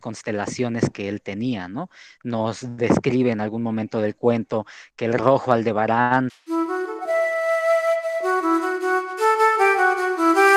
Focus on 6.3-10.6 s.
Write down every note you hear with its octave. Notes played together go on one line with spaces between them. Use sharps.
E4
F#4
A4
F#5
E5
E5
F#4
E4
F#4
F#4
A4
A4
G4
F#4
F#4
E4
G4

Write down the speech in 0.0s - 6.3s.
constelaciones que él tenía, ¿no? Nos describe en algún momento del cuento que el rojo Aldebarán